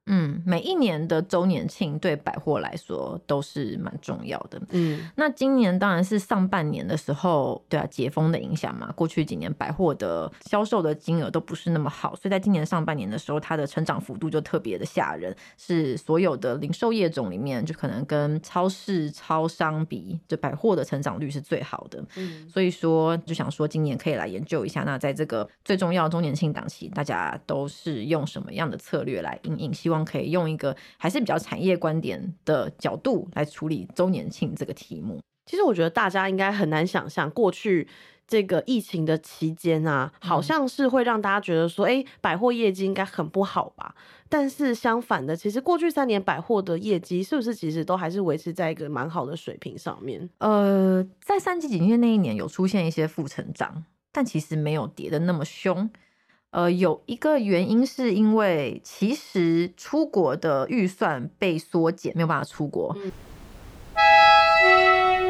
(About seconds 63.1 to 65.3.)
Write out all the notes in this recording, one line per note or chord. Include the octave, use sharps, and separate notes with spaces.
E5 G#5
F#4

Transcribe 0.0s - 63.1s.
嗯，每一年的周年庆对百货来说都是蛮重要的。嗯，那今年当然是上半年的时候，对啊，解封的影响嘛，过去几年百货的销售的金额都不是那么好，所以在今年上半年的时候，它的成长幅度就特别的吓人，是所有的零售业种里面，就可能跟超市、超商比，就百货的成长率是最好的。嗯，所以说就想说今年可以来研究一下，那在这个最重要的周年庆档期，大家都是用什么样的策略来应应？希望可以用一个还是比较产业观点的角度来处理周年庆这个题目。其实我觉得大家应该很难想象，过去这个疫情的期间啊，好像是会让大家觉得说，哎、嗯，百货业绩应该很不好吧？但是相反的，其实过去三年百货的业绩是不是其实都还是维持在一个蛮好的水平上面？呃，在三级警戒那一年有出现一些负成长，但其实没有跌的那么凶。呃，有一个原因是因为其实出国的预算被缩减，没有办法出国